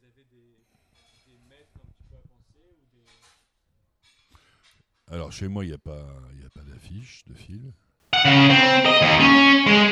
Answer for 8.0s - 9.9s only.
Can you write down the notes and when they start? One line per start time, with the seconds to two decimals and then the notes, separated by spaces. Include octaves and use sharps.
8.13 F#5
8.25 C#3
8.50 C4
8.86 D#5
9.02 D#2
9.20 C#4
9.67 G#3